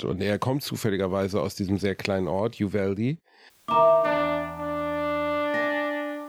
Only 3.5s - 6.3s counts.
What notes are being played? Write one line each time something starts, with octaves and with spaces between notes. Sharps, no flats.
D#3 E4 A#5 D6
E2 D4
D4
G#5 A#6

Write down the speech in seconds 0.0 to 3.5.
Und er kommt zufälligerweise aus diesem sehr kleinen Ort, Uvalde.